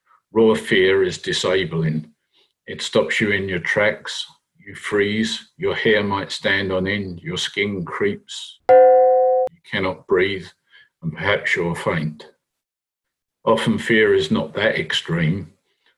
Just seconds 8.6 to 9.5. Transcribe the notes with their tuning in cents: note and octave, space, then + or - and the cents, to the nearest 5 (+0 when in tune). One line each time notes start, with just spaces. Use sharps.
C5 -25 F#5 +0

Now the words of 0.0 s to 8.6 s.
Raw fear is disabling. It stops you in your tracks. You freeze. Your hair might stand on end. Your skin creeps.